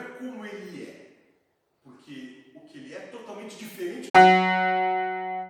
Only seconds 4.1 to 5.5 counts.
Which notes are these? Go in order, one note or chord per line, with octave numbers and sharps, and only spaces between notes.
F#3 F#4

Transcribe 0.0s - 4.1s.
é como Ele é, porque o que Ele é é totalmente diferente